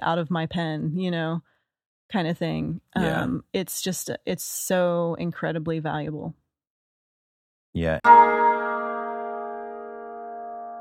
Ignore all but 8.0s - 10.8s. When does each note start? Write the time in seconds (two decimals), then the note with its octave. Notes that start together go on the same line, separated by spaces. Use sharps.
8.04 A#3 D#4 G#4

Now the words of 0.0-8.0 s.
out of my pen, you know, kind of thing. Yeah. Um, it's just, it's so incredibly valuable. Yeah,